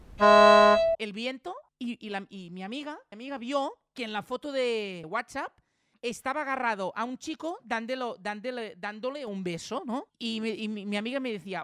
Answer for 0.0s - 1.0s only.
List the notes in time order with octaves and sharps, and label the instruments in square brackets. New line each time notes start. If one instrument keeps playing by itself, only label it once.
[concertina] G#3 [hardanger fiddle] E5